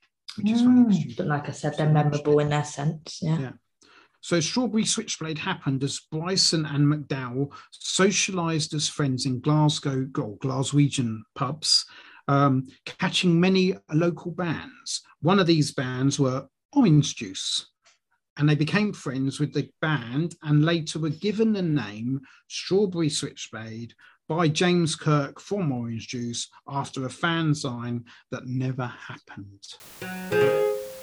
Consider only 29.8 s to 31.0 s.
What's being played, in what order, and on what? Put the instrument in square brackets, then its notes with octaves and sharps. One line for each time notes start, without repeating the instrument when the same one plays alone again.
[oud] F#3
[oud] F3 [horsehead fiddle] G#4
[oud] C#3
D#3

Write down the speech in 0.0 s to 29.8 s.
which is funny. you- But like I said, they're memorable in their sense. Yeah. Yeah. So Strawberry Switchblade happened as Bryson and McDowall socialised as friends in Glasgow or Glaswegian pubs, um, catching many local bands. One of these bands were Orange Juice. And they became friends with the band and later were given the name Strawberry Switchblade by James Kirk from Orange Juice after a fanzine that never happened.